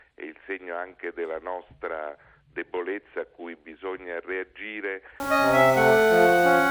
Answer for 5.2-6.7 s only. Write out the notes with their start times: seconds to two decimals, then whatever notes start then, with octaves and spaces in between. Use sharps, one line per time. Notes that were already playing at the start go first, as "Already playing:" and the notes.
Already playing: C#4
5.31 D#5
5.41 C3
5.53 E5
5.76 A3 F#5
6.10 F3
6.44 C#4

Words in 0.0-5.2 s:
È il segno anche della nostra debolezza a cui bisogna reagire